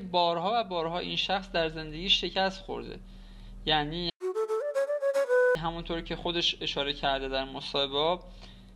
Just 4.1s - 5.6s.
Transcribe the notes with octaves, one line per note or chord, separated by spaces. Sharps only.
F#4
A4
A4
D5
C#5
D5
C#5
C#5
B4